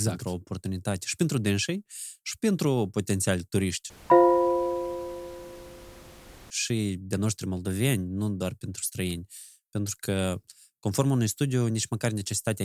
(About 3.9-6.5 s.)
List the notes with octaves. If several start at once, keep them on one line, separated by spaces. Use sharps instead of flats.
F4 C5 F5 B5